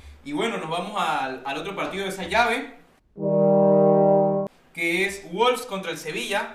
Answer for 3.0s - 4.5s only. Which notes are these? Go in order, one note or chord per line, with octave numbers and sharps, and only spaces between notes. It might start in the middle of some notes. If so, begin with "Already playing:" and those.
D#3 G3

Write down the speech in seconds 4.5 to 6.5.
que es Wolves contra el Sevilla.